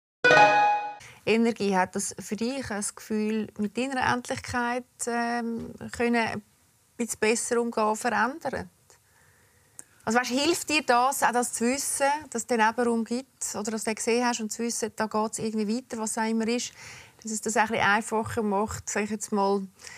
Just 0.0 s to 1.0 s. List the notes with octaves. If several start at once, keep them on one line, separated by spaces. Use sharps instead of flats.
B4
D#5
G#5